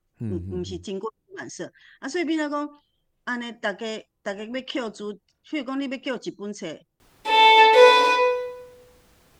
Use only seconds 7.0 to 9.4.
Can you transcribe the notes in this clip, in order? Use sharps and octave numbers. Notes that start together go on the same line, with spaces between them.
A4
B4